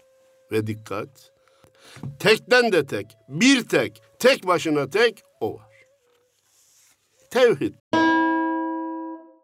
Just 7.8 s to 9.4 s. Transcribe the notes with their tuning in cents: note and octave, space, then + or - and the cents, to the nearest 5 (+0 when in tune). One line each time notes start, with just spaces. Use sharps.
C4 +15 E4 -25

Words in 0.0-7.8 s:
Ve dikkat, tekten de tek, bir tek, tek başına tek o var. Tevhid,